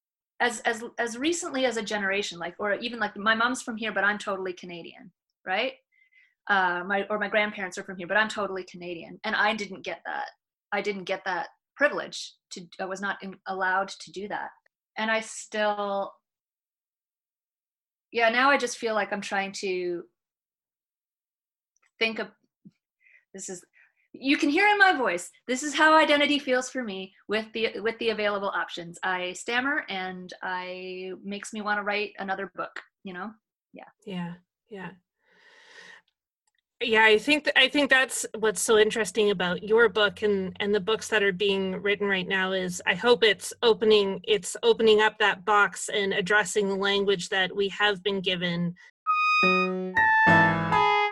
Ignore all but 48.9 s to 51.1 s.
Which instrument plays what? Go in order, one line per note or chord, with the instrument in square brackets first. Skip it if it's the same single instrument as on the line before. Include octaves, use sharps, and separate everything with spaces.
[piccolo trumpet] D#6
[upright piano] F#3
[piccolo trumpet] A5 [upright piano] A#6
[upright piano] G#1 E3 E4
[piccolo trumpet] G#4 [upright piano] A5 B5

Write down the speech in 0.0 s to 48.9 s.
as as as recently as a generation, like or even like my mom's from here, but I'm totally Canadian, right? Uh, my or my grandparents are from here, but I'm totally Canadian, and I didn't get that. I didn't get that privilege to. I was not in, allowed to do that, and I still. Yeah, now I just feel like I'm trying to think of this is you can hear in my voice this is how identity feels for me with the with the available options i stammer and i makes me want to write another book you know yeah yeah yeah yeah i think th- i think that's what's so interesting about your book and and the books that are being written right now is i hope it's opening it's opening up that box and addressing the language that we have been given